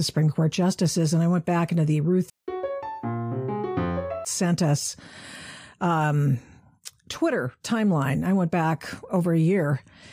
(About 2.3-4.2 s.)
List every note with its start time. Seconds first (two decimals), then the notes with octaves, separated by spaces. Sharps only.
2.48 F#4
2.63 C#5
2.83 A5
3.03 A#2
3.31 C3
3.48 G#3
3.64 F#4
3.77 F2
3.97 C#5
4.10 E5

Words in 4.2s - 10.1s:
sent us, um, Twitter timeline. I went back over a year